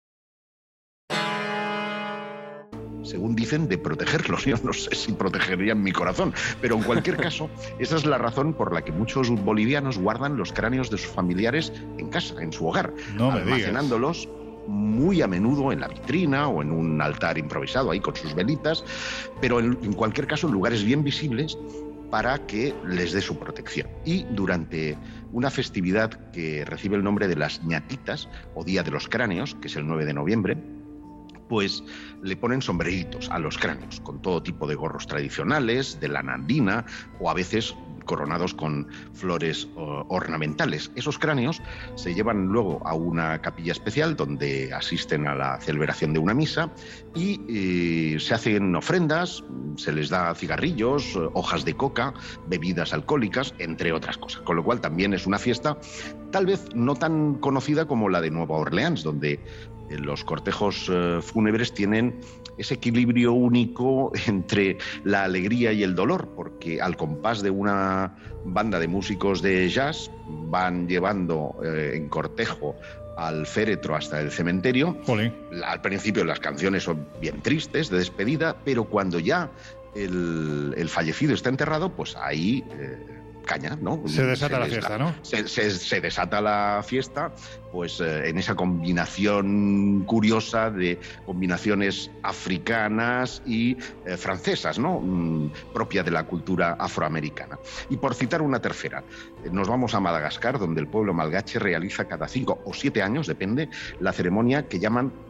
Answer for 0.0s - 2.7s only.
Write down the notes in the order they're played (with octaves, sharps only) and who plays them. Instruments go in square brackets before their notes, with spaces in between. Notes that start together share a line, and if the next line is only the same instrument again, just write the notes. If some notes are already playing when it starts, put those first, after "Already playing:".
[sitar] D3 E3 [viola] G#3 G#4